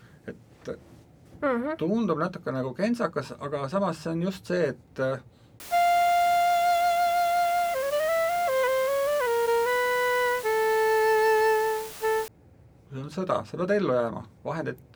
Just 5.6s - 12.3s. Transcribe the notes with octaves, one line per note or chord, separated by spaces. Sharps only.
F5
C5
C#5
D5
D#5
E5
F5
C5
B4
C5
C#5
D5
B4
A#4
A#4
B4
A4
A4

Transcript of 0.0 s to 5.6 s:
et mm -hmm. tundub natuke nagu kentsakas, aga samas see on just see, et